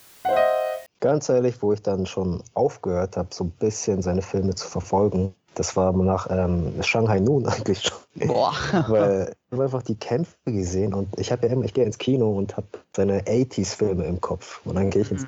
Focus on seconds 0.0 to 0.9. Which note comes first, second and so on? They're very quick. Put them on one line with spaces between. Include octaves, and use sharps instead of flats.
F#5 C5 E5 D#5